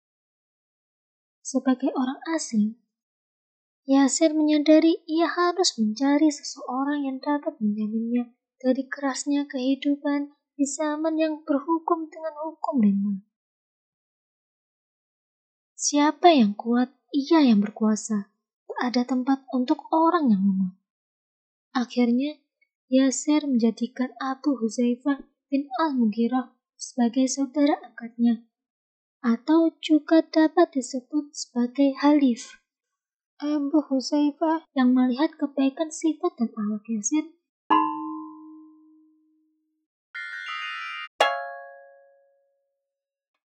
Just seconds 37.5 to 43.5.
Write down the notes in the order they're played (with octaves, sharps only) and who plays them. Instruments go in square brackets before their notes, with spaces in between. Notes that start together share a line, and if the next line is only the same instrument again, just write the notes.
[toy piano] D#4 B5 C6
[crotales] F6 F#6 A6 A#6 C7
F#6 G6 A6 A#6
D#6 E6 B6 D7 F7
F#6 G6 C7 D#7 F7
D7
[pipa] C#5 E5 F5 G#5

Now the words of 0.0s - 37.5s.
Sebagai orang asing, Yasir menyadari ia harus mencari seseorang yang dapat menjaminnya dari kerasnya kehidupan di zaman yang berhukum dengan hukum rimba. Siapa yang kuat, ia yang berkuasa ada tempat untuk orang yang lemah. Akhirnya, Yasir menjadikan Abu Huzaifah bin Al-Mughirah sebagai saudara angkatnya, atau juga dapat disebut sebagai halif. Abu Huzaifah yang melihat kebaikan sifat dan awak Yasir